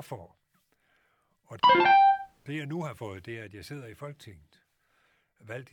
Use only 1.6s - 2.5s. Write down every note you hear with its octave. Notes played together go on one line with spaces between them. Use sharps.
B5
C5
F4
A5
G5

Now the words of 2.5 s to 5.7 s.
det, jeg nu har fået, det er, at jeg sidder i Folketinget, valgt